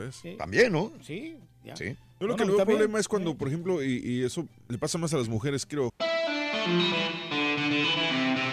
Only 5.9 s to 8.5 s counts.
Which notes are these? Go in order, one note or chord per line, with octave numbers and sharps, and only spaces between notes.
E4
D4
A3
F3
G3
E3
D3
D3
D3
E3
E3
C3
C3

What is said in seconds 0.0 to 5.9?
Sí. También, ¿no? Sí, ya. Sí. Yo lo No, que no, le veo bien. problema es cuando, por ejemplo, y, y eso le pasa más a las mujeres, creo,